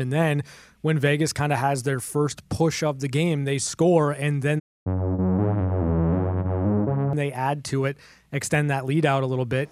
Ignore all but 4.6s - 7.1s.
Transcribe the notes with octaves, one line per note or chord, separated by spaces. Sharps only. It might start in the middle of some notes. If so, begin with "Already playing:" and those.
F#2
F#2
G#2
F#2
E2
F#2
F#2
G#2
C#3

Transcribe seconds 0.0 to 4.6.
And then when Vegas kind of has their first push of the game, they score and then